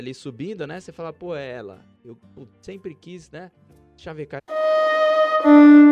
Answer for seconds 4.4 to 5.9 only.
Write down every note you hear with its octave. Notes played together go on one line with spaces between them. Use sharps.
D#5
D4